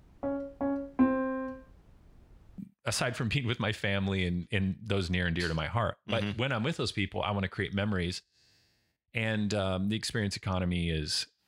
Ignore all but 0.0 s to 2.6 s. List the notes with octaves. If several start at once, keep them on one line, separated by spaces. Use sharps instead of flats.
C#4
C#4
C4